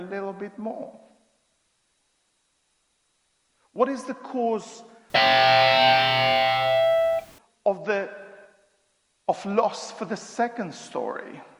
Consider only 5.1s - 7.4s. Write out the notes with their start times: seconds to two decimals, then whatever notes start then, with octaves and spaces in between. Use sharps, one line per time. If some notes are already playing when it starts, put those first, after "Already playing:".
5.15 E5 G5